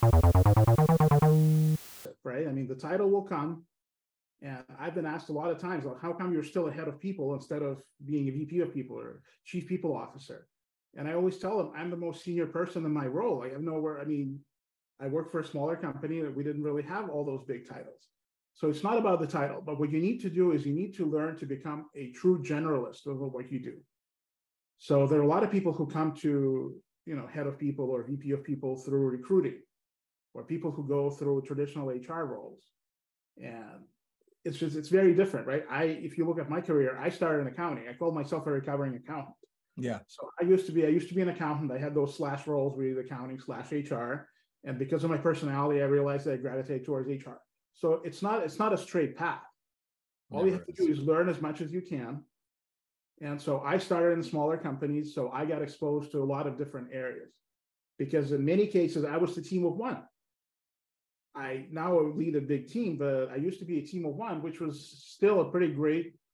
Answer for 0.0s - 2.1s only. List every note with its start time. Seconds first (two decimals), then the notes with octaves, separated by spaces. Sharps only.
0.03 A#2
0.13 E2
0.23 F2
0.35 F#2
0.46 G#2
0.57 A2
0.67 A#2
0.78 D#3
0.89 E3
1.00 D#3
1.11 D3
1.22 D#3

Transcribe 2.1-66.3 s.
it, right? I mean, the title will come. And I've been asked a lot of times, like, how come you're still ahead of people instead of being a VP of people or chief people officer? And I always tell them I'm the most senior person in my role. I have nowhere, I mean, I worked for a smaller company that we didn't really have all those big titles. So it's not about the title, but what you need to do is you need to learn to become a true generalist of what you do. So there are a lot of people who come to, you know, head of people or VP of people through recruiting, or people who go through traditional HR roles. And it's just it's very different, right? I if you look at my career, I started in accounting. I called myself a recovering accountant. Yeah. So I used to be I used to be an accountant. I had those slash roles with accounting slash HR, and because of my personality, I realized that I gravitate towards HR. So it's not it's not a straight path. All Never you have is. to do is learn as much as you can. And so I started in smaller companies, so I got exposed to a lot of different areas. Because in many cases, I was the team of one. I now lead a big team, but I used to be a team of one, which was still a pretty great